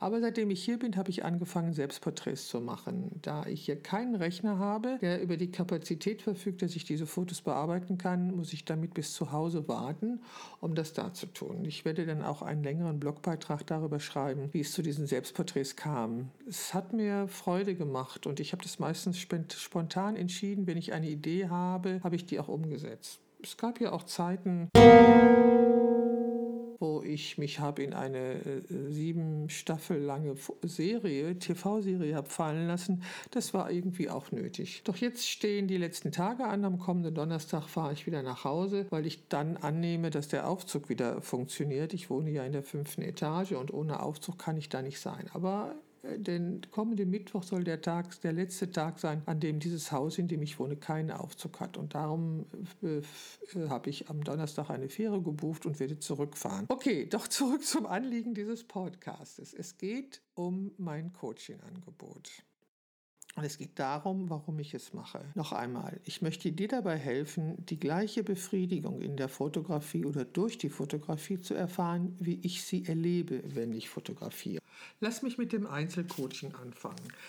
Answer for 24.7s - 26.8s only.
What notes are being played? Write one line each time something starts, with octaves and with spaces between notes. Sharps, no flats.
A#3 B3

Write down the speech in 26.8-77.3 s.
wo ich mich habe in eine äh, sieben Staffel lange Serie, TV-Serie habe fallen lassen. Das war irgendwie auch nötig. Doch jetzt stehen die letzten Tage an. Am kommenden Donnerstag fahre ich wieder nach Hause, weil ich dann annehme, dass der Aufzug wieder funktioniert. Ich wohne ja in der fünften Etage und ohne Aufzug kann ich da nicht sein. Aber denn kommende Mittwoch soll der Tag, der letzte Tag sein, an dem dieses Haus, in dem ich wohne, keinen Aufzug hat. Und darum äh, äh, habe ich am Donnerstag eine Fähre gebucht und werde zurückfahren. Okay, doch zurück zum Anliegen dieses Podcasts. Es geht um mein Coaching-Angebot. Und es geht darum, warum ich es mache. Noch einmal, ich möchte dir dabei helfen, die gleiche Befriedigung in der Fotografie oder durch die Fotografie zu erfahren, wie ich sie erlebe, wenn ich fotografiere. Lass mich mit dem Einzelcoaching anfangen.